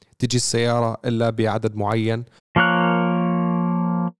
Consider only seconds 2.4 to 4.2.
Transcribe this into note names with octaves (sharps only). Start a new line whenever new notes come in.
F3 A#3 A#4 C#5 F#6